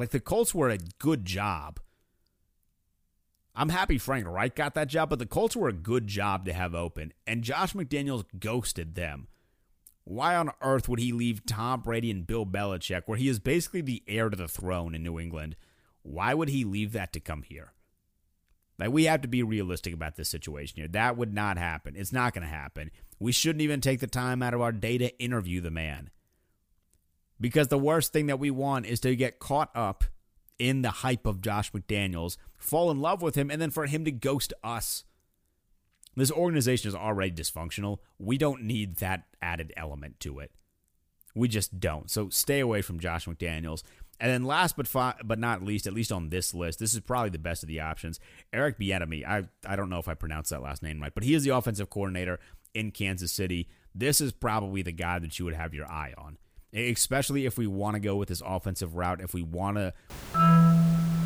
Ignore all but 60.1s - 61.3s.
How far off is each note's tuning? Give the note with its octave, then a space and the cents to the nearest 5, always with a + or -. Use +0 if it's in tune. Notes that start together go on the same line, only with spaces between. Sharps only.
E3 +10 E6 +0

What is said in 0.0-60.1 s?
Like, the Colts were a good job. I'm happy Frank Reich got that job, but the Colts were a good job to have open, and Josh McDaniels ghosted them. Why on earth would he leave Tom Brady and Bill Belichick, where he is basically the heir to the throne in New England? Why would he leave that to come here? Like, we have to be realistic about this situation here. That would not happen. It's not going to happen. We shouldn't even take the time out of our day to interview the man. Because the worst thing that we want is to get caught up in the hype of Josh McDaniels, fall in love with him, and then for him to ghost us. This organization is already dysfunctional. We don't need that added element to it. We just don't. So stay away from Josh McDaniels. And then last but fi- but not least, at least on this list, this is probably the best of the options. Eric Bieniemy. I I don't know if I pronounced that last name right, but he is the offensive coordinator in Kansas City. This is probably the guy that you would have your eye on, especially if we want to go with this offensive route. If we want to